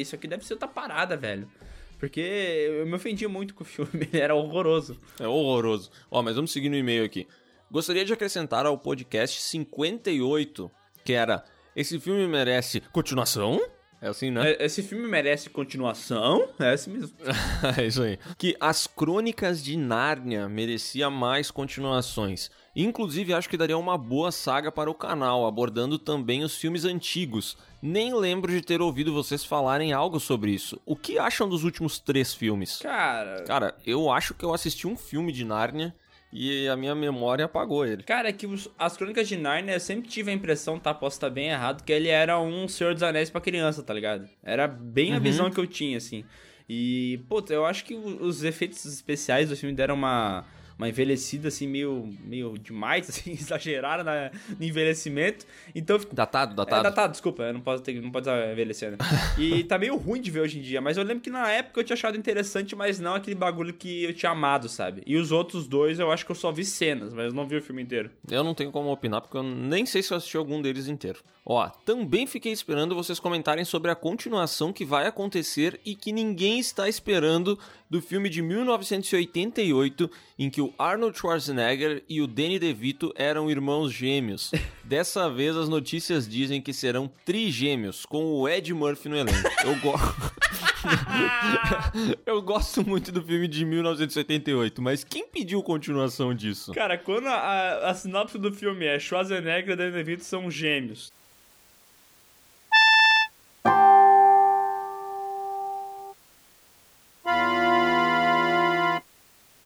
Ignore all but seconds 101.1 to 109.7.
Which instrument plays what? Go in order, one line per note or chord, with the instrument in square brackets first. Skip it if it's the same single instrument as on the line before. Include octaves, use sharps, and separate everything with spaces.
[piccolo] A5
[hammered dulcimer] G4 G5 A5 C6
[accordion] E2 F4 F5 B5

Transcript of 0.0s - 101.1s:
Isso aqui deve ser outra parada, velho. Porque eu me ofendia muito com o filme. Ele era horroroso. É horroroso. Ó, mas vamos seguir no e-mail aqui. Gostaria de acrescentar ao podcast 58, que era Esse filme merece continuação? É assim, né? É, Esse filme merece continuação? É assim mesmo. é isso aí. Que As Crônicas de Nárnia merecia mais continuações. Inclusive, acho que daria uma boa saga para o canal, abordando também os filmes antigos. Nem lembro de ter ouvido vocês falarem algo sobre isso. O que acham dos últimos três filmes? Cara. Cara, eu acho que eu assisti um filme de Nárnia e a minha memória apagou ele. Cara, é que os- as Crônicas de Narnia, eu sempre tive a impressão, tá? Posso estar bem errado, que ele era um Senhor dos Anéis pra criança, tá ligado? Era bem a Uhum. visão que eu tinha, assim. E, puta, eu acho que os efeitos especiais do filme deram uma, uma envelhecida, assim, meio, meio demais, assim, exageraram na- no envelhecimento. Então... Datado, É, datado. datado, desculpa, eu não posso, ter, não pode usar envelhecer, né? E tá meio ruim de ver hoje em dia, mas eu lembro que na época eu tinha achado interessante, mas não aquele bagulho que eu tinha amado, sabe? E os outros dois eu acho que eu só vi cenas, mas eu não vi o filme inteiro. Eu não tenho como opinar porque eu nem sei se eu assisti algum deles inteiro. Ó, também fiquei esperando vocês comentarem sobre a continuação que vai acontecer e que ninguém está esperando do filme de 1988 em que o Arnold Schwarzenegger e o Danny DeVito eram irmãos gêmeos. Dessa vez as notícias dizem que serão trigêmeos com o Ed Murphy no elenco. Eu gosto Eu gosto muito do filme de 1988, mas quem pediu continuação disso? Cara, quando a, a, a sinopse do filme é Schwarzenegger e Danny DeVito são gêmeos,